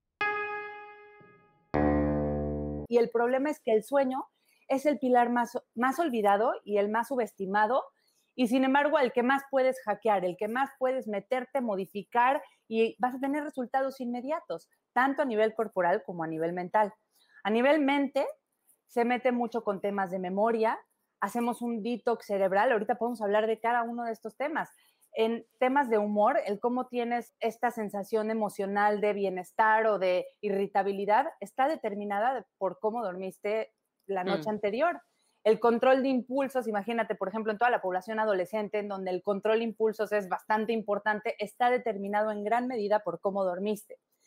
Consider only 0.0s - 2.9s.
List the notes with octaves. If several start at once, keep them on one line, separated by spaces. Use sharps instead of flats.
G#4
D2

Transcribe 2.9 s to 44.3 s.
Y el problema es que el sueño es el pilar más, más olvidado y el más subestimado y sin embargo el que más puedes hackear, el que más puedes meterte, modificar y vas a tener resultados inmediatos, tanto a nivel corporal como a nivel mental. A nivel mente, se mete mucho con temas de memoria, hacemos un detox cerebral, ahorita podemos hablar de cada uno de estos temas. En temas de humor, el cómo tienes esta sensación emocional de bienestar o de irritabilidad está determinada por cómo dormiste la noche mm. anterior. El control de impulsos, imagínate, por ejemplo, en toda la población adolescente, en donde el control de impulsos es bastante importante, está determinado en gran medida por cómo dormiste.